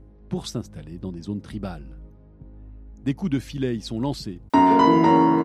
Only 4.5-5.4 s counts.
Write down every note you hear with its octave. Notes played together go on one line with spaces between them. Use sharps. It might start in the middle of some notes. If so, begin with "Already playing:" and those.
F#2 A#5
A#3
B5
E3
C#4 A#5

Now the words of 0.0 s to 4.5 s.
pour s'installer dans des zones tribales. Des coups de filet y sont lancés